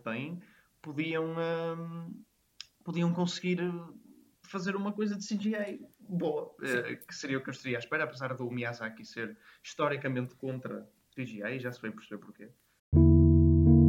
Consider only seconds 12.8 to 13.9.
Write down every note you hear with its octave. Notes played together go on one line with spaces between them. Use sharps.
E2 D3 A#3 E4
D3 A#3 E4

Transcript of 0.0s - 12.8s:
têm, podiam, hum, podiam conseguir fazer uma coisa de CGI boa, eh, que seria o que eu estaria à espera, apesar do Miyazaki ser historicamente contra CGI, já se veio perceber porquê.